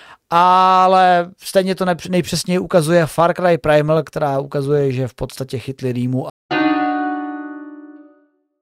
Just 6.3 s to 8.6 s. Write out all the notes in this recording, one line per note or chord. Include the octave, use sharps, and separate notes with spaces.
D4 D#4 F#4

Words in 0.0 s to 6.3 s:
ale stejně to nejpřesněji ukazuje Far Cry Primal, která ukazuje, že v podstatě chytli Rýmu